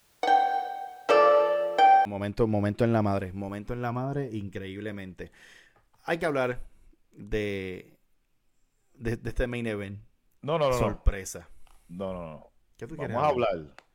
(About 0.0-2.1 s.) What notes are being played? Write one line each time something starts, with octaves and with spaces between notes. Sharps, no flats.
F#5 G5
F3 A4 D5
G5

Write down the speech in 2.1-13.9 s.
momento, momento en la madre. Momento en la madre, increíblemente. Hay que hablar de, de, de este main event. No, no, no. Sorpresa. No, no, no. ¿Qué tú quieres Vamos a hablar